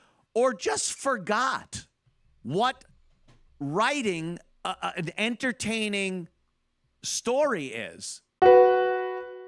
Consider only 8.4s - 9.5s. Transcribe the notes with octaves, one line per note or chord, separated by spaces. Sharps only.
F#4 B4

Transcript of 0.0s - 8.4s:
or just forgot what writing a, a- an entertaining story is